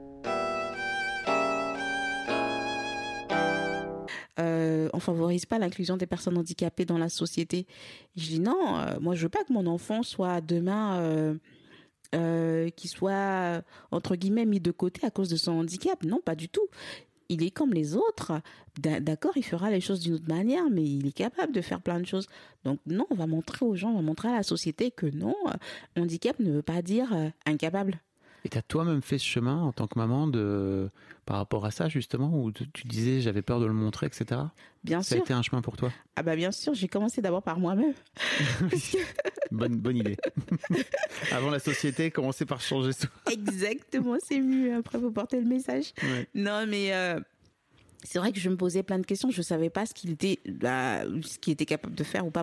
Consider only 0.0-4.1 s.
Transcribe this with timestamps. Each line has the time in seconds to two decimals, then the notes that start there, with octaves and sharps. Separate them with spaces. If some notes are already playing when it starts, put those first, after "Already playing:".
Already playing: C#3
0.24 A#2 G3 B3 E5
0.76 G5
1.27 C#3 G3 A#3 C#4 E5
1.77 G5
2.28 A#2 G#3 C#4 E4 G#5
3.30 G2 E3 G3 G5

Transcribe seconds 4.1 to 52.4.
euh, on favorise pas l'inclusion des personnes handicapées dans la société. Je dis non, euh, moi je veux pas que mon enfant soit demain euh, euh, qu'il soit entre guillemets mis de côté à cause de son handicap. Non, pas du tout. Il est comme les autres. D'accord, il fera les choses d'une autre manière, mais il est capable de faire plein de choses. Donc non, on va montrer aux gens, on va montrer à la société que non, handicap ne veut pas dire incapable. Et t'as toi-même fait ce chemin en tant que maman de par rapport à ça justement où tu disais j'avais peur de le montrer etc. Bien ça sûr. Ça a été un chemin pour toi? Ah bah bien sûr, j'ai commencé d'abord par moi-même. bonne bonne idée. Avant la société, commencer par changer tout. Exactement, c'est mieux. Après vous porter le message. Ouais. Non mais euh, c'est vrai que je me posais plein de questions. Je savais pas ce qu'il était, bah, ce qu'il était capable de faire ou pas